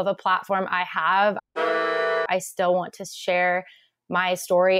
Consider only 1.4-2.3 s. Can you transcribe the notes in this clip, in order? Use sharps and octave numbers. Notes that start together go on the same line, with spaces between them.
E3 G3 A3 A#3 E4 B4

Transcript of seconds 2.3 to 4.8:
I still want to share my story